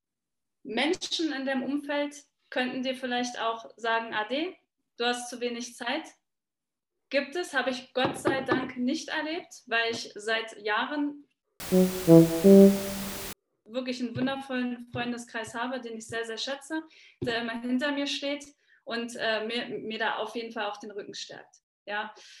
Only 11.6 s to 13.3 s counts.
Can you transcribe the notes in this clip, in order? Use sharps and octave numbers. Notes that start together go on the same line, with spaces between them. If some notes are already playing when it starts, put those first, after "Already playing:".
F#3
E3
G3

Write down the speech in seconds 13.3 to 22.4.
wirklich einen wundervollen Freundeskreis habe, den ich sehr, sehr schätze, der immer hinter mir steht und äh, mir, mir da auf jeden Fall auch den Rücken stärkt. Ja.